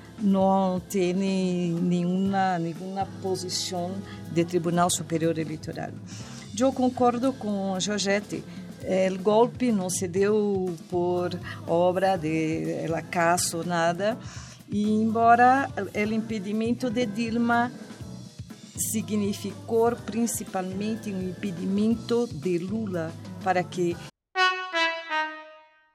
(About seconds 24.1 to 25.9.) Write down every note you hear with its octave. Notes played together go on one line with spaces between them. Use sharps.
F#4
E4
D#4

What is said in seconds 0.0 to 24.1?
não tem nenhuma nenhuma posição de Tribunal Superior Eleitoral. Eu concordo com Georgette. o golpe não se deu por obra de acaso, nada. E embora o impedimento de Dilma significou principalmente um impedimento de Lula para que